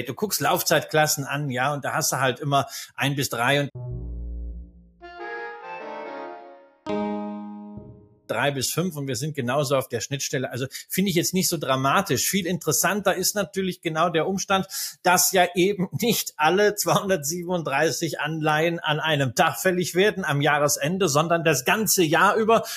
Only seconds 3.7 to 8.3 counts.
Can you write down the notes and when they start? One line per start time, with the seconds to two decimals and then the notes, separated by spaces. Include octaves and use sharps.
3.75 B2
3.90 A#1
5.03 F4
5.20 G#4 A#4
5.63 C5 G5 A5
5.80 A3 D4 D#4
6.05 C#4 D#4 F4
6.86 G#3 D#4